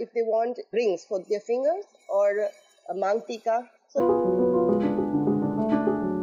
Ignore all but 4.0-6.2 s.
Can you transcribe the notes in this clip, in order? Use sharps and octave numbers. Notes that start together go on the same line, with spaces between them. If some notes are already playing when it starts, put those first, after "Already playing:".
Already playing: B3 F4
G#4
F#3
B3
F4
G#3
D4
G#4
D3
G#3
D4
A3
D4
G#4
F#3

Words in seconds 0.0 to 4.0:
if they want rings for their fingers or a mang tika. So